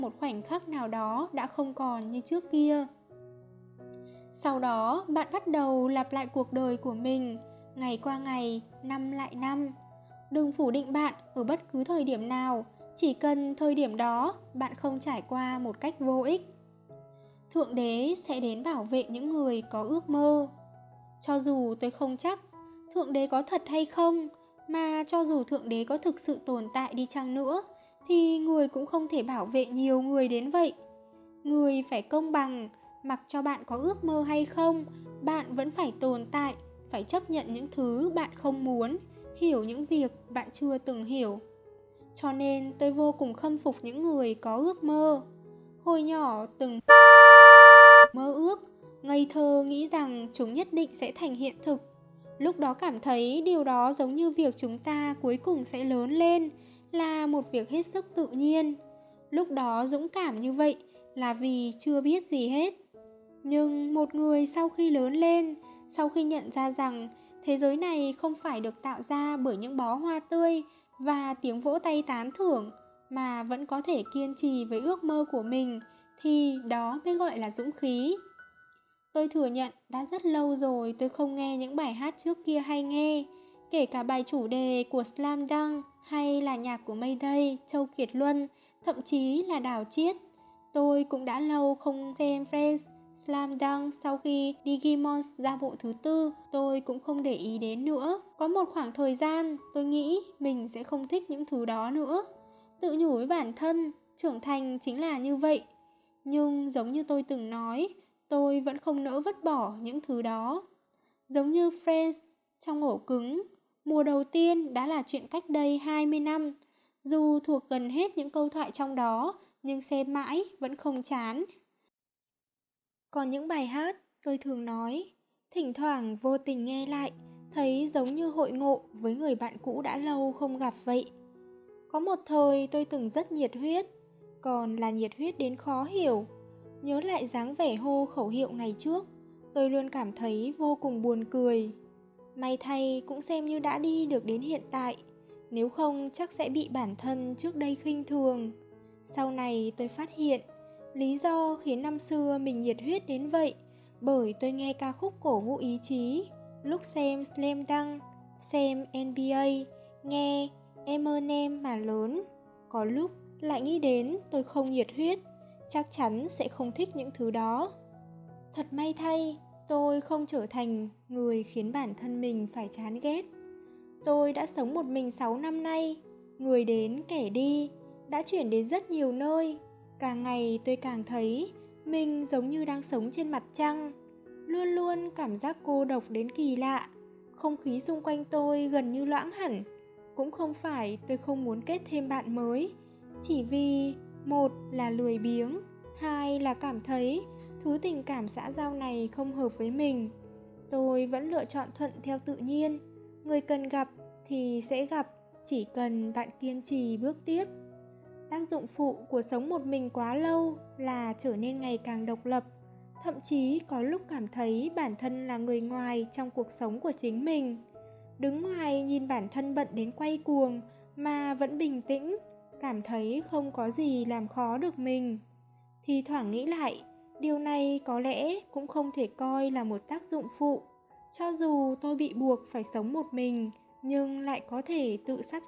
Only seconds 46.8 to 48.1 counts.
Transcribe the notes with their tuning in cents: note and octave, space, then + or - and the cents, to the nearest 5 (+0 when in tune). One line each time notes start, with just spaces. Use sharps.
A#4 +0 D5 +0